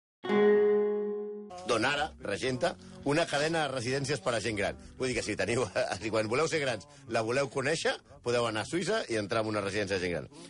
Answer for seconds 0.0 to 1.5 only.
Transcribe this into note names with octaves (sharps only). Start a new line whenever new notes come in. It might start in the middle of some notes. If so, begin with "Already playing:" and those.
G#3 F#4